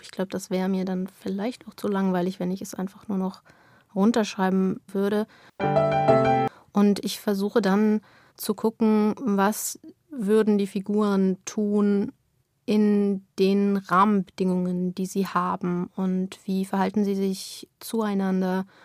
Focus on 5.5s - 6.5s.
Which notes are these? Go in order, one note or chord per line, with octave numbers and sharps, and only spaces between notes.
D3 G3 G5
E5
G5
C3 A3 E5
G5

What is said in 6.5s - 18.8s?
Und ich versuche dann zu gucken, was würden die Figuren tun, in den Rahmenbedingungen, die sie haben und wie verhalten sie sich zueinander